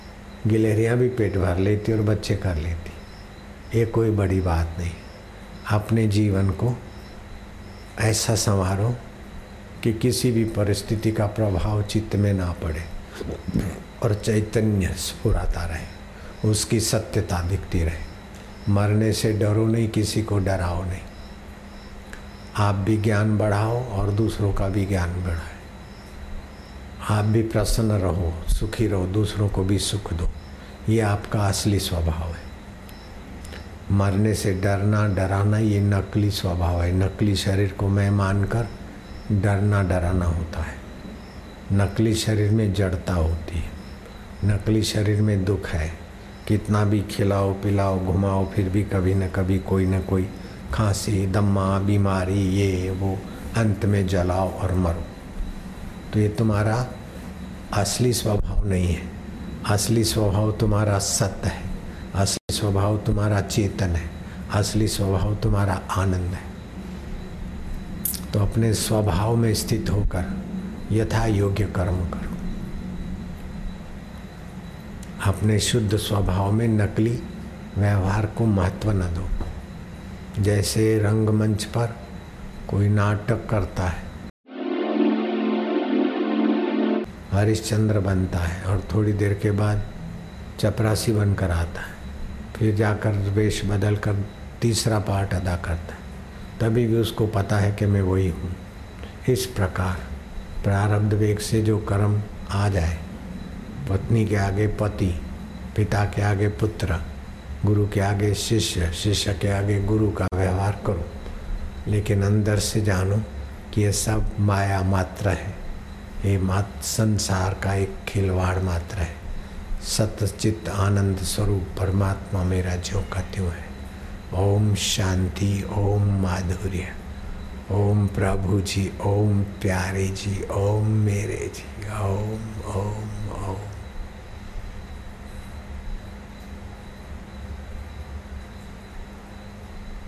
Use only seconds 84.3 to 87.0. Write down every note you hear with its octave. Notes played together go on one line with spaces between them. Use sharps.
A3 C4 D4 D#4 F4 F#4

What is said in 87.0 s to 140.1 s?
हरिश्चंद्र बनता है और थोड़ी देर के बाद चपरासी बनकर आता है, फिर जाकर वेश बदल कर तीसरा पार्ट अदा करता है। तभी भी उसको पता है कि मैं वही हूँ। इस प्रकार प्रारब्ध वेग से जो कर्म आ जाए, पत्नी के आगे पति, पिता के आगे पुत्र गुरु के आगे शिष्य शिष्य के आगे गुरु का व्यवहार करो। लेकिन अंदर से जानो कि ये सब माया मात्र है। ये मात, संसार का एक खिलवाड़ मात्र है। सतचित आनंद स्वरूप परमात्मा मेरा जो का त्यों है? ओम शांति, ओम माधुर्य, ओम प्रभु जी ओम प्यारे जी ओम मेरे जी ओम ओम ओम।